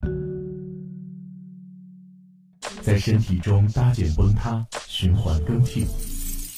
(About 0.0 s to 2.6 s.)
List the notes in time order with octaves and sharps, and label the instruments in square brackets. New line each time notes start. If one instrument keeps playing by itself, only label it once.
[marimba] D3 F#4 [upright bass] E3 F#3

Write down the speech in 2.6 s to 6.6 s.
在身体中搭建崩塌，循环更替。